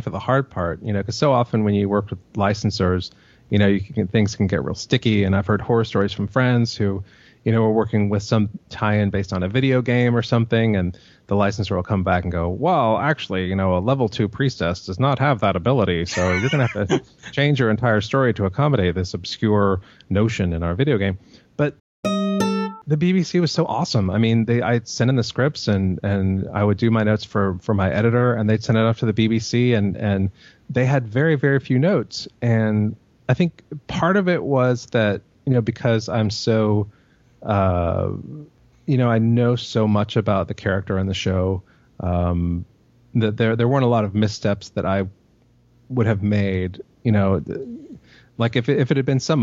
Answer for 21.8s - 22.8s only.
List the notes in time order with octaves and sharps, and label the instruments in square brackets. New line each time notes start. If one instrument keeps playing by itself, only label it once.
[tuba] G3 [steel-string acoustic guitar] D#5
[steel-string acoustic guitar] A4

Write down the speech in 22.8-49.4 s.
the BBC was so awesome. I mean, they I'd send in the scripts and and I would do my notes for for my editor, and they'd send it off to the BBC, and and they had very very few notes, and I think part of it was that you know because I'm so uh, you know I know so much about the character in the show um, that there there weren't a lot of missteps that I would have made. You know, like if it, if it had been some